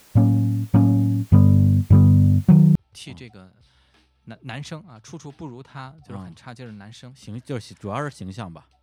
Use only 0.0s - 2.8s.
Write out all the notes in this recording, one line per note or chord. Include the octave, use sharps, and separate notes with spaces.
A2 F#3 A#3 C#4
A2 F#3 A#3 C#4
G2 D3 G3 B3
G2 D3 G3 B3
D#3 F#3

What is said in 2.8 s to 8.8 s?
替这个男男生啊，处处不如他，就是很差劲的男生形，就是主要是形象吧。